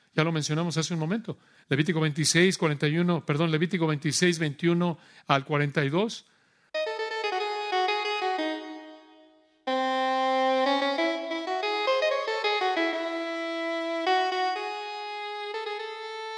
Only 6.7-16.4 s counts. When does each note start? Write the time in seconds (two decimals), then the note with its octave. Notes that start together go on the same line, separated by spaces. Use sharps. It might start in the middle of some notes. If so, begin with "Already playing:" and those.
6.74 D#5
6.86 A4
6.99 A4
7.11 A4
7.23 G#4
7.32 F#4
7.40 G#4
7.72 F#4
7.88 G#4
8.05 G#4
8.21 F#4
8.38 D#4
9.67 C4
10.66 C#4
10.82 C#4
10.98 E4
11.31 E4
11.47 F#4
11.63 G#4
11.87 C5
12.02 D#5
12.11 C#5
12.27 A4
12.44 G#4
12.61 F#4
12.76 E4
12.93 E4
14.06 F#4
14.32 F#4
14.56 G#4
15.54 A4
15.66 G#4
15.79 A4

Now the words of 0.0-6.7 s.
Ya lo mencionamos hace un momento. Levítico 26, 41, perdón, Levítico 26, 21 al 42.